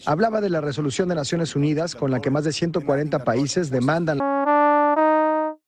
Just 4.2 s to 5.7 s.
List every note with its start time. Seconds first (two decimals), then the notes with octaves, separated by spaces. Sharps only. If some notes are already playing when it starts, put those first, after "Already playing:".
Already playing: C#4
4.46 D4
4.96 D#4